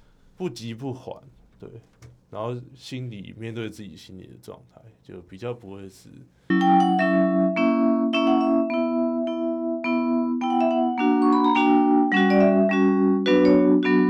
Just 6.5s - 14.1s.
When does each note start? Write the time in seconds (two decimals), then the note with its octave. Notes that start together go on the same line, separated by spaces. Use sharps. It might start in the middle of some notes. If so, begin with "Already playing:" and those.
Already playing: F#3 C#4 E4
6.61 G5
6.80 F#5
6.99 F#3 C#4 E4 E5
7.56 A#3 C#4 E4
8.13 A#3 C#4 E4 E5
8.27 F#5
8.41 E5
8.70 B3 E4
9.27 B3 E4
9.84 B3 E4
10.41 B3 E4 G5
10.50 F#5
10.61 E5
10.71 F#5
10.98 A#3 D4 F#4
11.22 C#6
11.33 B5
11.44 A#5
11.55 A#3 D4 F#4 G5
12.12 G3 C#4 F#4 F#5
12.30 D5
12.40 E5
12.69 G3 C#4 F#4
13.26 F#3 B3 D4 F#4 B4
13.45 C#5
13.83 F#3 B3 D4 F#4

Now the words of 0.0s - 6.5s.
不急不缓，对，然后心里面对自己心里的状态，就比较不会是